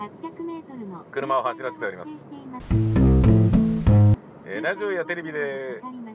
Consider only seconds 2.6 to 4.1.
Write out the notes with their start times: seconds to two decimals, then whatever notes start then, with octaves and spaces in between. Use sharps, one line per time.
2.70 A2
2.96 C2
3.24 A2 F3
3.53 E3 A3
3.86 G#2